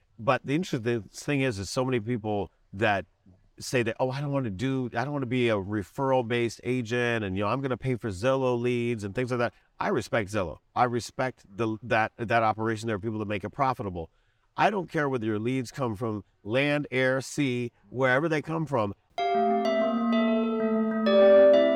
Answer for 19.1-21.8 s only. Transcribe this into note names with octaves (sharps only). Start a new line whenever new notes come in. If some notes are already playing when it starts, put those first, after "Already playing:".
G4 F5
A3
C4
A#3 E5
A#3
A#3
A4 E5
A4
A4
A3
A3
A3
G4 D5
C4
C4
E4 E5